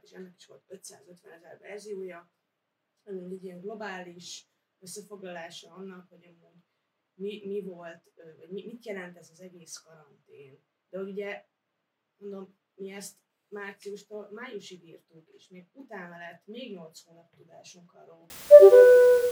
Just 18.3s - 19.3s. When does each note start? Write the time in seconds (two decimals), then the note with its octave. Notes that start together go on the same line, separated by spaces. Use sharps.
18.51 D5
18.61 G4
18.71 B4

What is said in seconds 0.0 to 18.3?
és ennek is volt 550 ezer verziója, ami egy ilyen globális összefoglalása annak, hogy amúgy mi, mi volt, vagy mi, mit jelent ez az egész karantén. De hogy ugye, mondom, mi ezt márciustól májusig írtuk, és még utána lett még 8 hónap tudásunk arról,